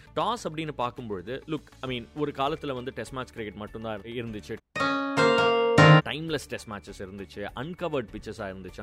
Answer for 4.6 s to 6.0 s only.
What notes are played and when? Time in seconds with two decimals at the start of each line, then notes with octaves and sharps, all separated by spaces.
4.76 C#4 D#5
5.17 A#3 C5 F5
5.38 A#3
5.78 D3 D#3 C4 F4 A#4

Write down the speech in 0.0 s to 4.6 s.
டாஸ் அப்படின்னு பார்க்கும்பொழுது லுக் ஐ மீன் ஒரு காலத்தில் வந்து டெஸ்ட் மேட்ச் கிரிக்கெட் மட்டும்தான் இருந்துச்சு.